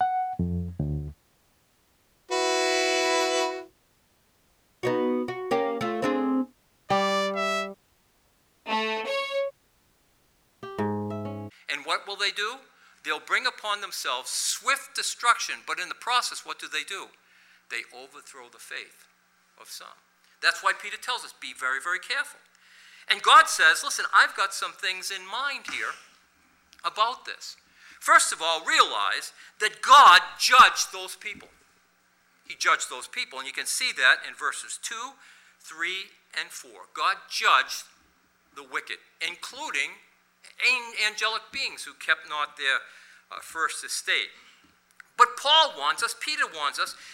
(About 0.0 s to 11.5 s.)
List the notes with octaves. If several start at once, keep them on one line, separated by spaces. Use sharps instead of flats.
F#5
F2
D2
E4 F#4 B4
B3 D#4 F#4
F#4
A#3 C#4 G4
A3 F4
C4 D4 G#4
G3 D5
E5
A3
C#5
G4
G#2
E5
C#4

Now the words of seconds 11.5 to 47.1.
And what will they do? They'll bring upon themselves swift destruction, but in the process, what do they do? They overthrow the faith of some. That's why Peter tells us be very, very careful. And God says, listen, I've got some things in mind here about this. First of all, realize that God judged those people. He judged those people, and you can see that in verses 2, 3, and 4. God judged the wicked, including angelic beings who kept not their uh, first estate. But Paul warns us, Peter warns us,